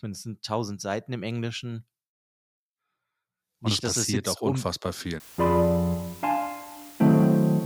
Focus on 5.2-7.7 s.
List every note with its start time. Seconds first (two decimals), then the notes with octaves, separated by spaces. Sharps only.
5.38 F2 F4 G#4 D5 B5 C6
6.23 D4 F5 G#5 A5 C6
7.00 D#3 F#3 A3 C4 E4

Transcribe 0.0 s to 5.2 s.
meine, es sind tausend Seiten im Englischen. Und Nicht, es dass es passiert jetzt auch um- unfassbar viel,